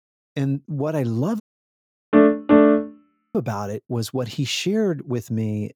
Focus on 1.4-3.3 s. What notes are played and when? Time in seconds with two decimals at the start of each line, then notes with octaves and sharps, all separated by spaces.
2.13 A3 D4
2.49 A3 D4